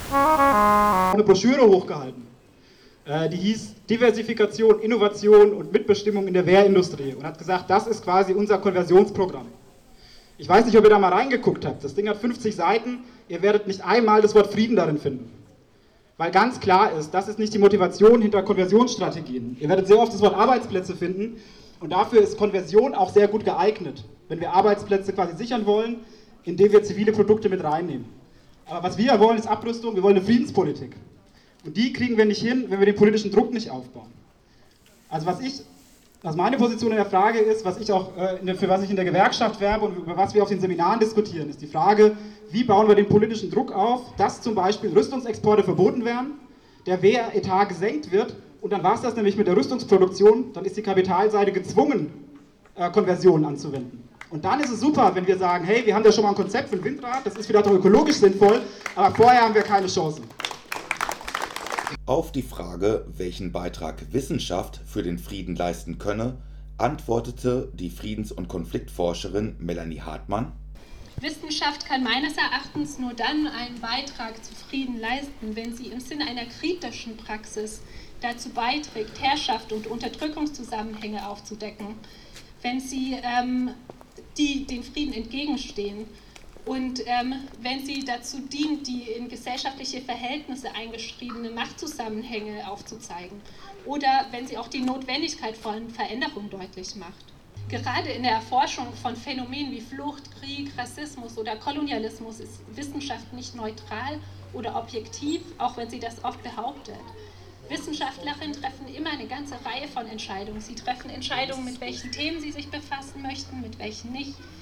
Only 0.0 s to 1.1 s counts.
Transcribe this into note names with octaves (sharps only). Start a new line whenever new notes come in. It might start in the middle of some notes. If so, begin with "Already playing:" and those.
C#4
D#4
C#4
G#3
F#3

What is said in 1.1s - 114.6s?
eine Broschüre hochgehalten. Äh, die hieß Diversifikation, Innovation und Mitbestimmung in der Wehrindustrie und hat gesagt, das ist quasi unser Konversionsprogramm. Ich weiß nicht, ob ihr da mal reingeguckt habt. Das Ding hat 50 Seiten. Ihr werdet nicht einmal das Wort Frieden darin finden. Weil ganz klar ist, das ist nicht die Motivation hinter Konversionsstrategien. Ihr werdet sehr oft das Wort Arbeitsplätze finden und dafür ist Konversion auch sehr gut geeignet, wenn wir Arbeitsplätze quasi sichern wollen, indem wir zivile Produkte mit reinnehmen. Aber was wir wollen, ist Abrüstung, wir wollen eine Friedenspolitik. Und die kriegen wir nicht hin, wenn wir den politischen Druck nicht aufbauen. Also was ich, was meine Position in der Frage ist, was ich auch, äh, für was ich in der Gewerkschaft werbe und über was wir auf den Seminaren diskutieren, ist die Frage, wie bauen wir den politischen Druck auf, dass zum Beispiel Rüstungsexporte verboten werden, der Wehretat gesenkt wird und dann war es das nämlich mit der Rüstungsproduktion, dann ist die Kapitalseite gezwungen, äh, Konversionen anzuwenden. Und dann ist es super, wenn wir sagen, hey, wir haben da schon mal ein Konzept für ein Windrad, das ist vielleicht auch ökologisch sinnvoll, aber vorher haben wir keine Chancen. Auf die Frage, welchen Beitrag Wissenschaft für den Frieden leisten könne, antwortete die Friedens- und Konfliktforscherin Melanie Hartmann. Wissenschaft kann meines Erachtens nur dann einen Beitrag zu Frieden leisten, wenn sie im Sinne einer kritischen Praxis dazu beiträgt, Herrschaft und Unterdrückungszusammenhänge aufzudecken, wenn sie ähm, die dem Frieden entgegenstehen und ähm, wenn sie dazu dient, die in gesellschaftliche Verhältnisse eingeschriebene Machtzusammenhänge aufzuzeigen oder wenn sie auch die Notwendigkeit von Veränderung deutlich macht. Gerade in der Erforschung von Phänomenen wie Flucht, Krieg, Rassismus oder Kolonialismus ist Wissenschaft nicht neutral oder objektiv, auch wenn sie das oft behauptet. Wissenschaftlerinnen treffen immer eine ganze Reihe von Entscheidungen. Sie treffen Entscheidungen, mit welchen Themen sie sich befassen möchten, mit welchen nicht.